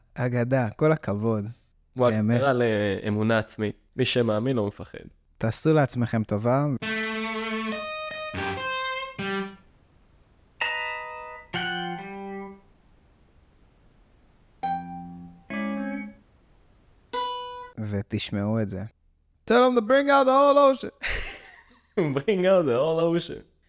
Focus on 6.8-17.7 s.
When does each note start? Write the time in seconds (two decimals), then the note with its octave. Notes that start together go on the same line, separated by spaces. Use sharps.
6.82 A3
7.72 D#5
8.11 D#5
8.34 F#2 G4
8.57 C5
9.19 G3
10.61 B4 D#5 A5 A#5
11.54 F3 F4 F#5 G5 F#6
11.99 G3
14.63 F2 G5
15.50 G#3 C#4 E4 D5
15.77 C4
17.13 B4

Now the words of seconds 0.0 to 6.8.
אגדה, כל הכבוד. הוא. הגדרה לאמונה עצמית. מי שמאמין לא מפחד. תעשו לעצמכם טובה